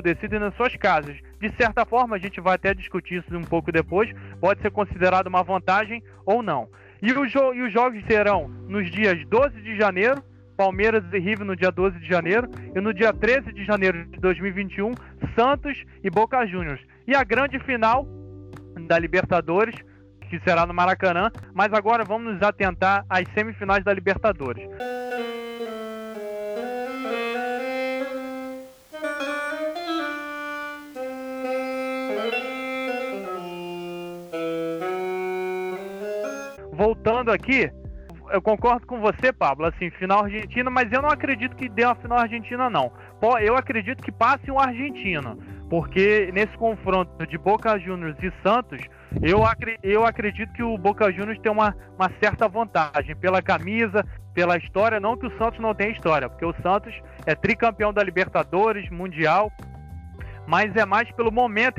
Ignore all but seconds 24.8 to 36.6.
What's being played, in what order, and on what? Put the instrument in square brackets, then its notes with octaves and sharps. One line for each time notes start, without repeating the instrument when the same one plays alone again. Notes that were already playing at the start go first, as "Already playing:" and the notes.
Already playing: [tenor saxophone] B3
B3
A#3
A#3
A3
G#3
A#3
B3
C4
A3
A#3
B3
C4
C#4
C4
D#4
D4
C#4
D4
D#4
F4
E4
D4
C4
C4
G#3
A3
A#3
B3
C4
B3
C4
G3
F#3
F3
E3
F#3
F#3
G3
G#3
C#4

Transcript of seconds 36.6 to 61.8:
Voltando aqui, eu concordo com você, Pablo, assim, final argentina, mas eu não acredito que dê uma final argentina, não. Eu acredito que passe um argentino, porque nesse confronto de Boca Juniors e Santos, eu, eu acredito que o Boca Juniors tem uma, uma certa vantagem pela camisa, pela história, não que o Santos não tenha história, porque o Santos é tricampeão da Libertadores, Mundial, mas é mais pelo momento